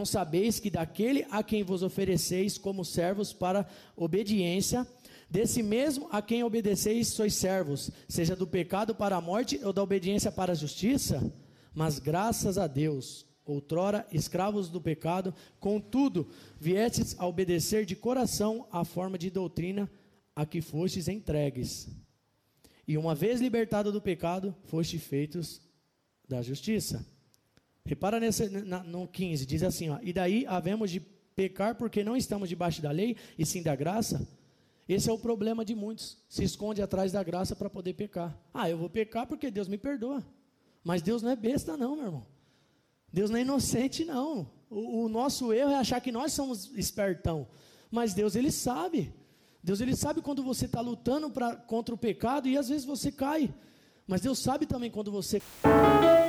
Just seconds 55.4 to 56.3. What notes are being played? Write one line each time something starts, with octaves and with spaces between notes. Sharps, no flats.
E2 D3 A3 C#4 A4
G#4
E4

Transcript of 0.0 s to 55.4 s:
sabeis que daquele a quem vos ofereceis como servos para obediência, Desse mesmo a quem obedeceis sois servos, seja do pecado para a morte ou da obediência para a justiça, mas graças a Deus, outrora escravos do pecado, contudo, viestes a obedecer de coração a forma de doutrina a que fostes entregues. E uma vez libertado do pecado, fostes feitos da justiça. Repara nesse, na, no 15, diz assim: ó, E daí havemos de pecar porque não estamos debaixo da lei, e sim da graça? Esse é o problema de muitos. Se esconde atrás da graça para poder pecar. Ah, eu vou pecar porque Deus me perdoa. Mas Deus não é besta, não, meu irmão. Deus não é inocente, não. O, o nosso erro é achar que nós somos espertão. Mas Deus, Ele sabe. Deus, Ele sabe quando você está lutando pra, contra o pecado e às vezes você cai. Mas Deus sabe também quando você